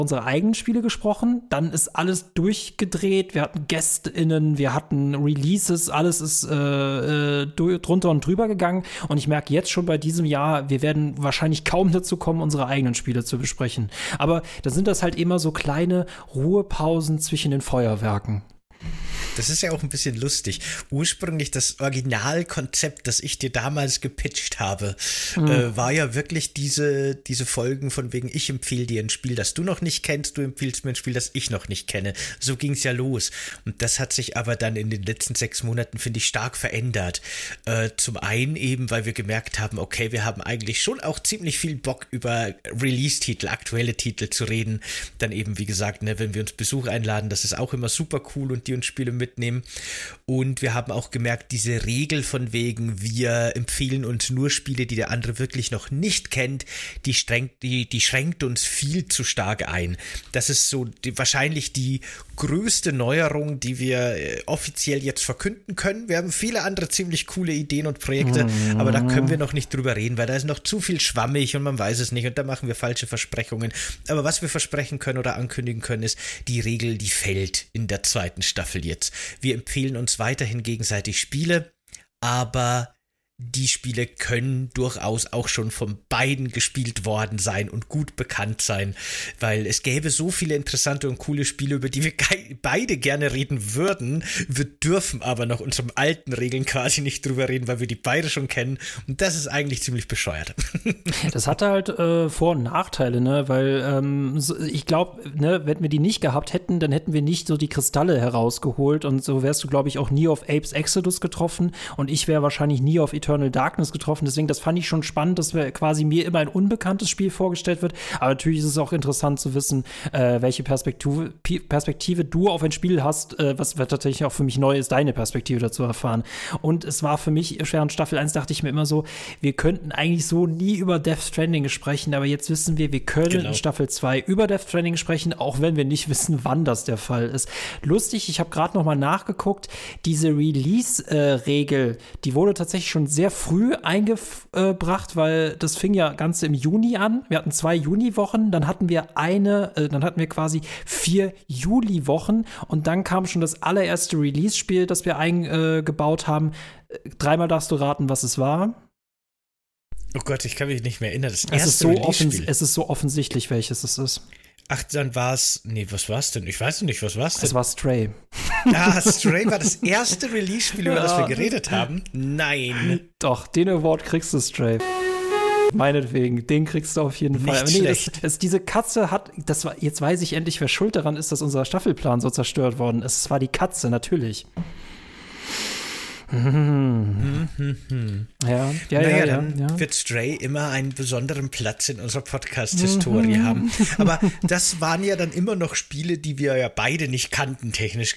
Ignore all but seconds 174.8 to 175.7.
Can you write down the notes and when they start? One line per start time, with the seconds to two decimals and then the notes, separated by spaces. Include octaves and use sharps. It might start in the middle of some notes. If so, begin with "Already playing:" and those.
Already playing: F#4
175.31 G#4